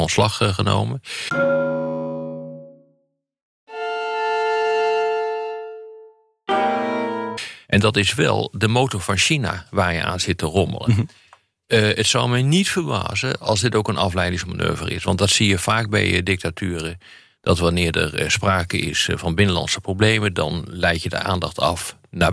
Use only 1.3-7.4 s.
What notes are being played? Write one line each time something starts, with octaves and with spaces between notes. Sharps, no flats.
E2 D#3 B3 C#4 F4 F6
A4 F5
A2 B3 E4 G4 A#4 D#5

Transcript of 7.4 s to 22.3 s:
En dat is wel de motor van China waar je aan zit te rommelen. Eh, het zou me niet verbazen als dit ook een afleidingsmanoeuvre is. Want dat zie je vaak bij dictaturen. Dat wanneer er sprake is van binnenlandse problemen, dan leid je de aandacht af naar